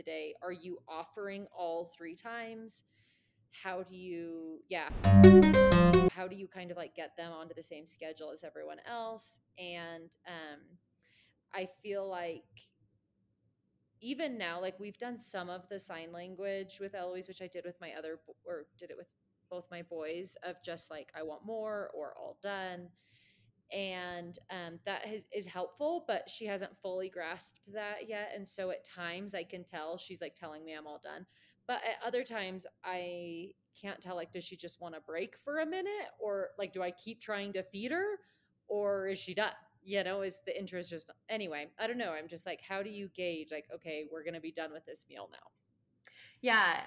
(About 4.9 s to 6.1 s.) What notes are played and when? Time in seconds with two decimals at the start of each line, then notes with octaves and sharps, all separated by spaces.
5.04 G2
5.24 F#4
5.42 D#4
5.54 C4
5.72 F3
5.93 F#4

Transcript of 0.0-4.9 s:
day? Are you offering all three times? How do you, yeah,